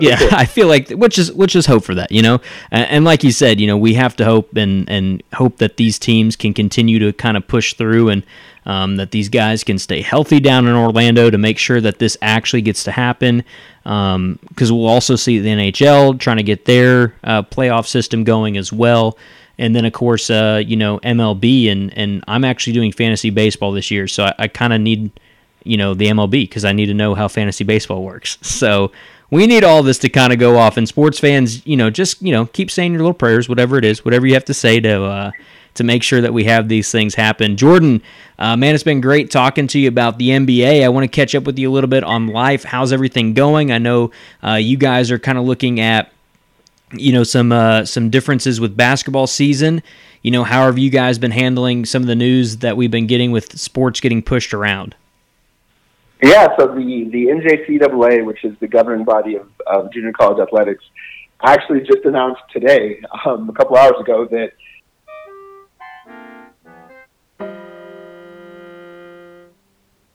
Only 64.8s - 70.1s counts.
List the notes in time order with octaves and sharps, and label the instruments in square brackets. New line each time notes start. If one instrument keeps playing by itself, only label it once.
[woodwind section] D#5 D6
G4
F#5 G5 A5 B5 C6
A3 A#3 C4 D4 F4 A#4
E2 E3 F3 B3
C4 C5
[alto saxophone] F3 [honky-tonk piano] G3 D#5